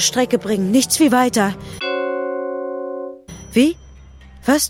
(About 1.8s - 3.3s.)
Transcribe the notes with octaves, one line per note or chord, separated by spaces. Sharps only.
C#4 F#4 C5 C#5 F#5 C6